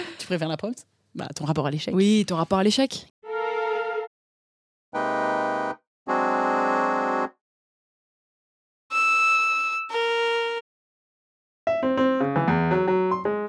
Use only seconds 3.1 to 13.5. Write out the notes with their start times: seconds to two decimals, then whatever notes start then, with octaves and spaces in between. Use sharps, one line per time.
3.28 A4 A#4 F5
4.94 C3 G#3 A#3 D#4 B4 G5
6.08 F#3 G#3 C4 D4 F#4 G#4
8.92 E6
9.90 A#4
11.67 E5
11.83 C4
11.97 C4
12.20 C#3
12.36 E3
12.48 E2
12.71 F#3
12.88 F#3
13.11 C6
13.25 G#3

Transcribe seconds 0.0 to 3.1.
Tu préfères la pause Bah, ton rapport à l'échec. Oui, ton rapport à l'échec.